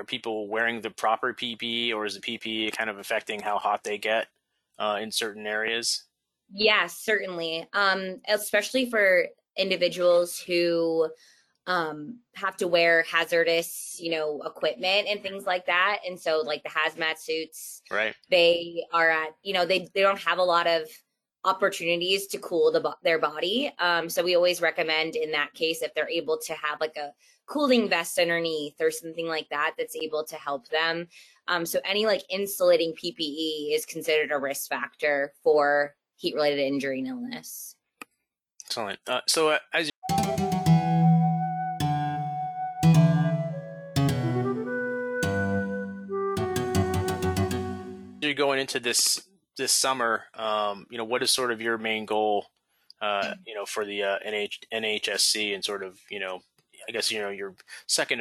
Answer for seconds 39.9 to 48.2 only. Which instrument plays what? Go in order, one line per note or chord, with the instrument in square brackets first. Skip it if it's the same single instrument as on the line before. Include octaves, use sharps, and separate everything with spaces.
[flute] F#5
[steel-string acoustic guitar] F#3 [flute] G5
[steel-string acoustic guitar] A3
G3
[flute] E5
[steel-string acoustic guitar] G3 [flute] F#5
[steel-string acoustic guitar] F#3
E3
[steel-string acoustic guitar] D3 [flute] F#5
[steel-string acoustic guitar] E3
[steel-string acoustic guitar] D3 [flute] E5
[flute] F#5
E5
C#5
[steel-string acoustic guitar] C#3
B2
[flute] E4
F#4
G4
A4
B4
[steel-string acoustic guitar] G2
[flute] G4
[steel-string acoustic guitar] A2 [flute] F#4
[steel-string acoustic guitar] B2
G2
G2
G2
F#2
G2
[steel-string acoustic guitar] B2 [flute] F#4